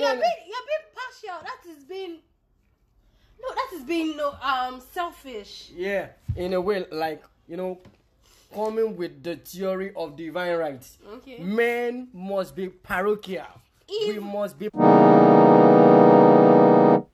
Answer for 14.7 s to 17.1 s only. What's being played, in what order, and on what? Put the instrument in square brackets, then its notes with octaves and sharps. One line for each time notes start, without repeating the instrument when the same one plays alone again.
[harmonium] C#3 E3 G3 A#3 B3 D#4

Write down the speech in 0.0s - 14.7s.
No, you're no. being you're being partial. That is being. No, that is being no um selfish. Yeah, in a way, like you know, coming with the theory of divine rights. Okay. Men must be parochial. We must be